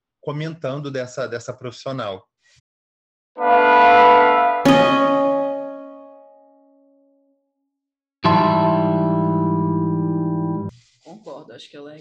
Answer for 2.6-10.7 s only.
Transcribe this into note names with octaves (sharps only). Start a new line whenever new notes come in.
A3 B3 D4 B4 E5 F5
C#4 D#5
G#2 E3 G3 E5 A5 C6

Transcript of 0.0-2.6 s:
comentando dessa, dessa profissional.